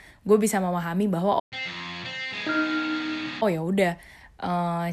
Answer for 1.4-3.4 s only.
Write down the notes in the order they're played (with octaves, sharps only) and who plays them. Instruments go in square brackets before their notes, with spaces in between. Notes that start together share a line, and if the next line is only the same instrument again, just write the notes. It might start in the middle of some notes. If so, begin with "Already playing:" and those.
[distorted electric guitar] C4
F2
C4
G#3 B3
[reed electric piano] D#4 F6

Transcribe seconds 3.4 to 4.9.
oh ya udah uh,